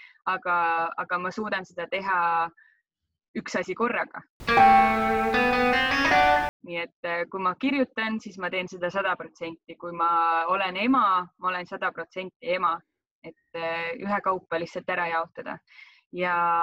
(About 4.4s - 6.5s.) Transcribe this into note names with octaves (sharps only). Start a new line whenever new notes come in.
A#3
A3 G5
B3
B3
C4
C#4
D#4
D4 F#5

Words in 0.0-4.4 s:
aga, aga ma suudan seda teha üks asi korraga.